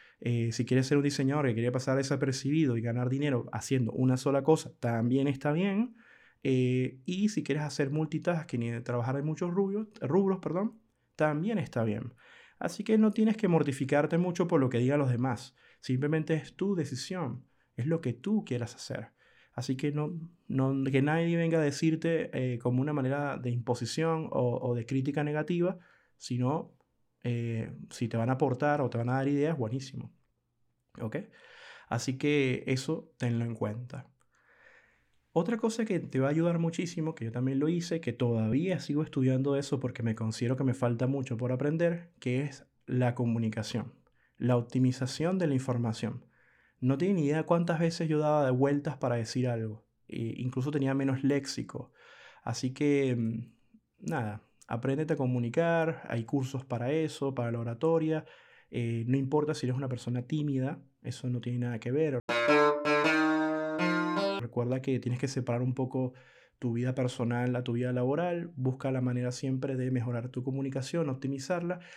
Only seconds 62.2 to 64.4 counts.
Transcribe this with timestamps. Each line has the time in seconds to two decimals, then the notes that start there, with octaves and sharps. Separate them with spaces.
62.29 A#2
62.48 D3
62.85 D3
63.04 D#3
63.79 F3
64.16 G3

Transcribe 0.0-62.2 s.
Eh, si quieres ser un diseñador que quiere pasar desapercibido y ganar dinero haciendo una sola cosa, también está bien. Eh, y si quieres hacer multitasking y trabajar en muchos rubros, rubros, perdón, también está bien. Así que no tienes que mortificarte mucho por lo que digan los demás. Simplemente es tu decisión, es lo que tú quieras hacer. Así que no, no que nadie venga a decirte eh, como una manera de imposición o, de crítica negativa, sino eh, si te van a aportar o te van a dar ideas, buenísimo. ¿Ok? Así que eso tenlo en cuenta. Otra cosa que te va a ayudar muchísimo, que yo también lo hice, que todavía sigo estudiando eso porque me considero que me falta mucho por aprender, que es la comunicación, la optimización de la información. No tiene ni idea cuántas veces yo daba de vueltas para decir algo. E incluso tenía menos léxico. Así que, mm, nada, apréndete a comunicar, hay cursos para eso, para la oratoria. Eh, no importa si eres una persona tímida, eso no tiene nada que ver.